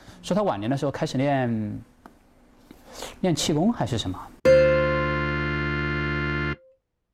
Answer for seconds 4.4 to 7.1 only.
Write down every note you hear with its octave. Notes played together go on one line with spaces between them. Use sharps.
D2 F4 C5